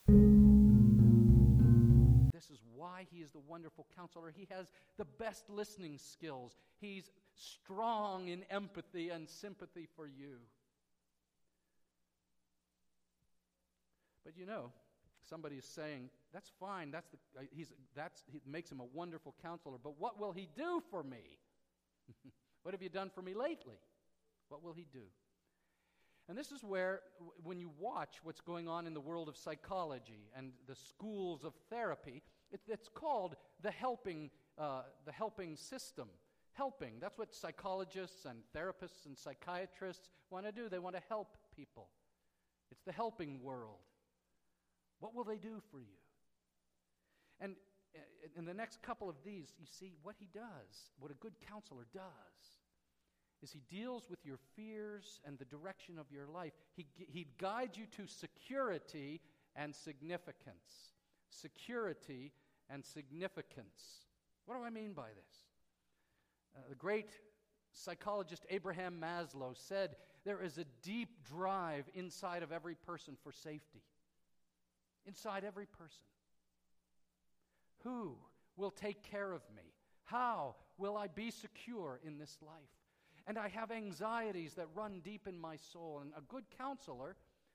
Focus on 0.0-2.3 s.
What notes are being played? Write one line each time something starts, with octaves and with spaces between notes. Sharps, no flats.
C2 G#3
C2
A#2
A#2
C2
A#2
C2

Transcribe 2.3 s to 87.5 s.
This is why he is the wonderful counselor. He has the best listening skills, he's strong in empathy and sympathy for you. But you know, somebody is saying, that's fine, that's the, uh, he's, that's, he makes him a wonderful counselor, but what will he do for me? what have you done for me lately? What will he do? And this is where, when you watch what's going on in the world of psychology and the schools of therapy, it, it's called the helping, uh, the helping system. Helping. That's what psychologists and therapists and psychiatrists want to do. They want to help people. It's the helping world. What will they do for you? And uh, in the next couple of these, you see what he does, what a good counselor does is he deals with your fears and the direction of your life. He, he guides you to security and significance. Security and significance. What do I mean by this? Uh, the great psychologist Abraham Maslow said there is a deep drive inside of every person for safety. Inside every person. Who will take care of me? How will I be secure in this life? and I have anxieties that run deep in my soul. And a good counselor